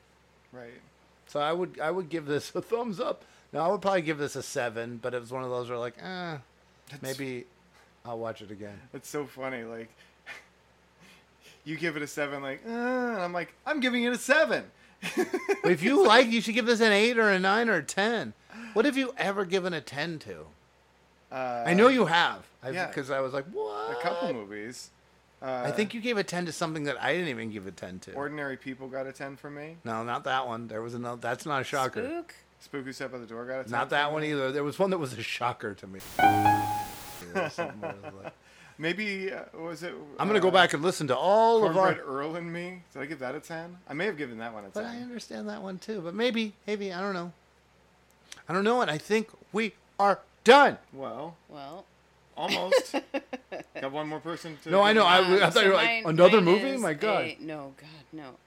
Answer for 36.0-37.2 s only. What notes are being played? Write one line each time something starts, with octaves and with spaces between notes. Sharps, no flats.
F#5
G#2 G5
G#5